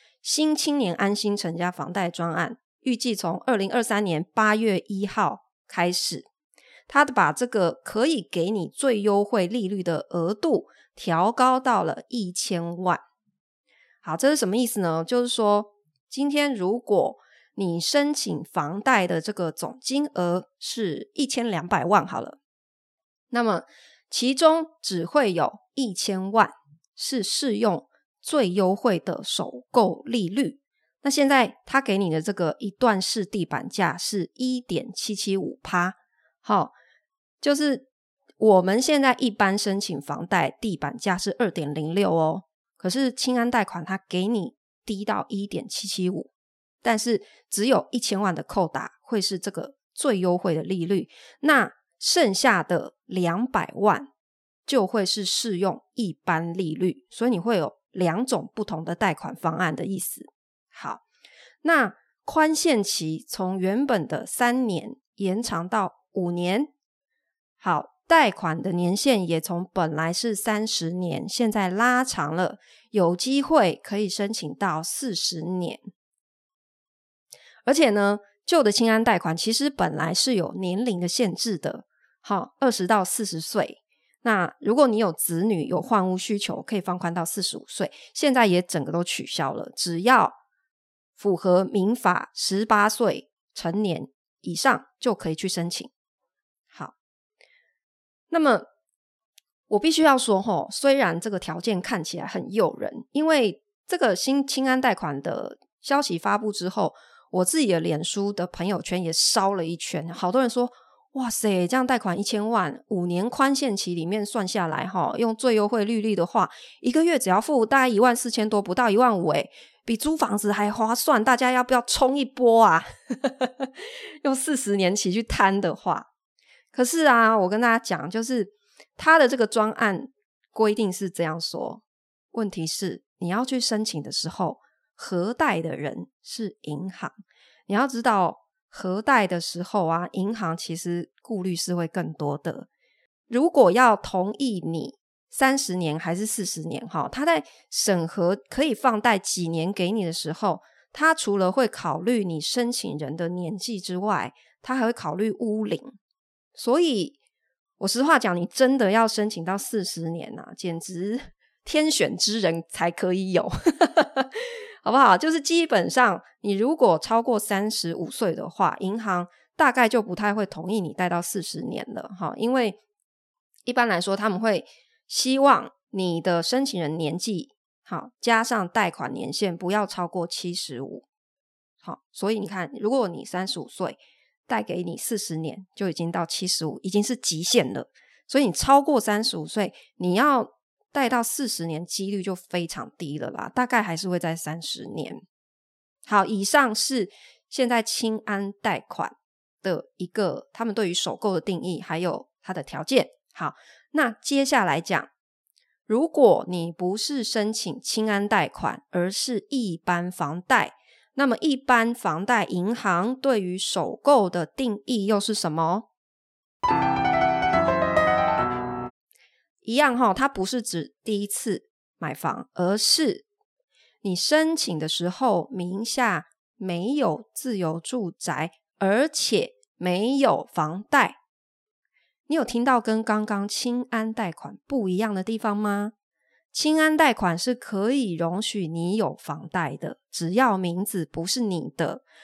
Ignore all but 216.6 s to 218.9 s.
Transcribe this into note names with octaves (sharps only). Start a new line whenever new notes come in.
B5
C2 C3 E3 A5
G5
G5
F#5
E5
F#5
F#5
F#2 E3 E5
C5
D#5
D#5
F#5
G5
A5
C2 B2 E6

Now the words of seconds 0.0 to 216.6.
新青年安心成家房贷专案，预计从二零二三年八月一号。开始，他把这个可以给你最优惠利率的额度调高到了一千万。好，这是什么意思呢？就是说，今天如果你申请房贷的这个总金额是一千两百万，好了，那么其中只会有一千万是适用最优惠的首购利率。那现在他给你的这个一段式地板价是一点七七五趴，好，就是我们现在一般申请房贷地板价是二点零六哦，可是青安贷款它给你低到一点七七五，但是只有一千万的扣打会是这个最优惠的利率，那剩下的两百万就会是适用一般利率，所以你会有两种不同的贷款方案的意思。好，那宽限期从原本的三年延长到五年。好，贷款的年限也从本来是三十年，现在拉长了，有机会可以申请到四十年。而且呢，旧的清安贷款其实本来是有年龄的限制的，好，二十到四十岁。那如果你有子女有换屋需求，可以放宽到四十五岁。现在也整个都取消了，只要符合民法十八岁成年以上就可以去申请。好，那么我必须要说齁，虽然这个条件看起来很诱人，因为这个新清安贷款的消息发布之后，我自己的脸书的朋友圈也烧了一圈，好多人说哇塞，这样贷款一千万，五年宽限期里面算下来，哈，用最优惠利率的话，一个月只要付大概一万四千多，不到一万五，诶，比租房子还划算。大家要不要冲一波啊？用四十年期去摊的话，可是啊，我跟大家讲，就是他的这个专案规定是这样说，问题是你要去申请的时候，核贷的人是银行，你要知道。核贷的时候啊，银行其实顾虑是会更多的。如果要同意你三十年还是四十年，哈，他在审核可以放贷几年给你的时候，他除了会考虑你申请人的年纪之外，他还会考虑屋龄。所以，我实话讲，你真的要申请到四十年啊，简直天选之人才可以有。好不好？就是基本上，你如果超过三十五岁的话，银行大概就不太会同意你贷到四十年了，哈。因为一般来说，他们会希望你的申请人年纪好，加上贷款年限不要超过七十五。好，所以你看，如果你三十五岁，贷给你四十年，就已经到七十五，已经是极限了。所以你超过三十五岁，你要。贷到四十年，几率就非常低了啦，大概还是会在三十年。好，以上是现在清安贷款的一个他们对于首购的定义，还有它的条件。好，那接下来讲，如果你不是申请清安贷款，而是一般房贷，那么一般房贷银行对于首购的定义又是什么？